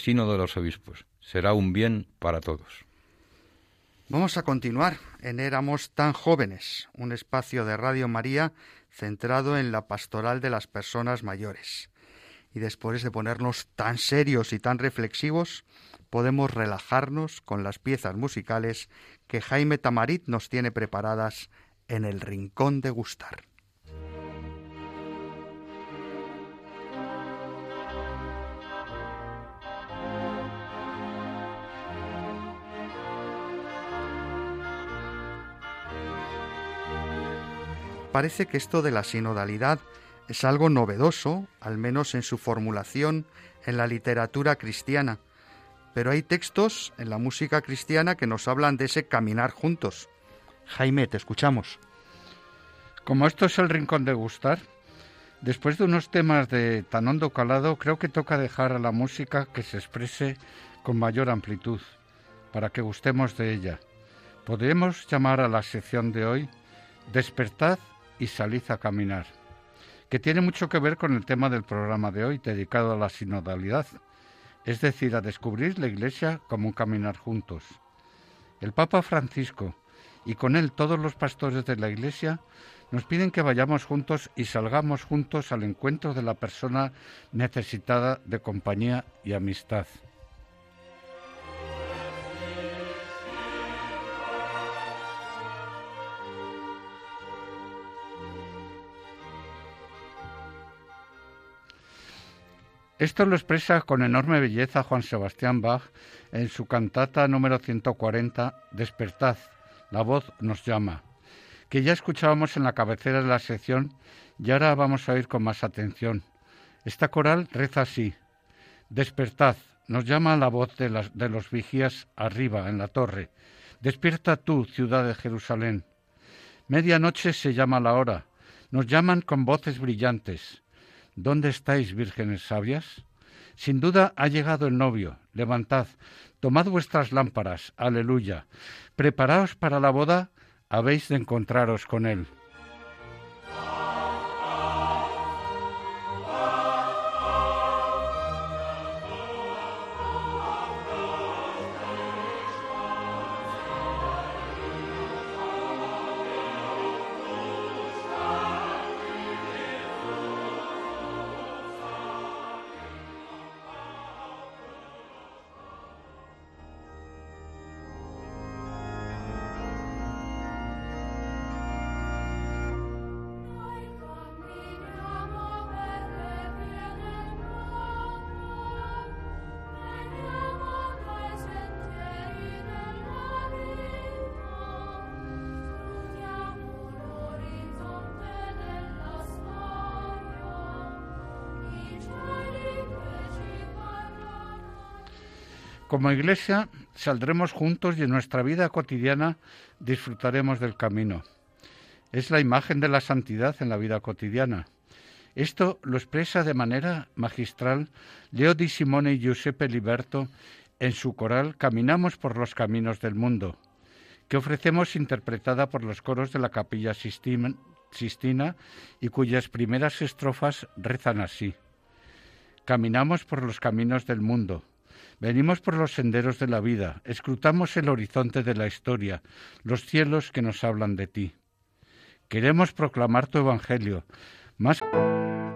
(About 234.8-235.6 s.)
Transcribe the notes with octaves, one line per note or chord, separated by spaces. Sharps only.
A4
A2 E3 A3 B4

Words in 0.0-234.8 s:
Sínodo de los Obispos. Será un bien para todos. Vamos a continuar en Éramos tan jóvenes, un espacio de Radio María centrado en la pastoral de las personas mayores. Y después de ponernos tan serios y tan reflexivos, podemos relajarnos con las piezas musicales que Jaime Tamarit nos tiene preparadas en el Rincón de Gustar. parece que esto de la sinodalidad es algo novedoso, al menos en su formulación en la literatura cristiana, pero hay textos en la música cristiana que nos hablan de ese caminar juntos. Jaime, te escuchamos. Como esto es el rincón de gustar, después de unos temas de tan hondo calado, creo que toca dejar a la música que se exprese con mayor amplitud, para que gustemos de ella. Podemos llamar a la sección de hoy Despertad y salid a caminar, que tiene mucho que ver con el tema del programa de hoy dedicado a la sinodalidad, es decir, a descubrir la Iglesia como un caminar juntos. El Papa Francisco y con él todos los pastores de la Iglesia nos piden que vayamos juntos y salgamos juntos al encuentro de la persona necesitada de compañía y amistad. Esto lo expresa con enorme belleza Juan Sebastián Bach en su cantata número 140, Despertad, la voz nos llama, que ya escuchábamos en la cabecera de la sección y ahora vamos a oír con más atención. Esta coral reza así, Despertad, nos llama la voz de, de los vigías arriba en la torre. Despierta tú, ciudad de Jerusalén. Medianoche se llama la hora. Nos llaman con voces brillantes. ¿Dónde estáis, vírgenes sabias? Sin duda ha llegado el novio. Levantad, tomad vuestras lámparas. Aleluya. Preparaos para la boda, habéis de encontraros con él. Como iglesia saldremos juntos y en nuestra vida cotidiana disfrutaremos del camino. Es la imagen de la santidad en la vida cotidiana. Esto lo expresa de manera magistral Leo Di Simone y Giuseppe Liberto en su coral Caminamos por los caminos del mundo, que ofrecemos interpretada por los coros de la capilla Sistina y cuyas primeras estrofas rezan así. Caminamos por los caminos del mundo, venimos por los senderos de la vida, escrutamos el horizonte de la historia, los cielos que nos hablan de ti. Queremos proclamar tu Evangelio, más